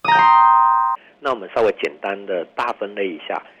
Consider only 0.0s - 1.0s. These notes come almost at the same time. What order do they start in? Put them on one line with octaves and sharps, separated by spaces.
D#6 A#5 G6 G5 C6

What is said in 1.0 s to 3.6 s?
那我们稍微简单的大分类一下。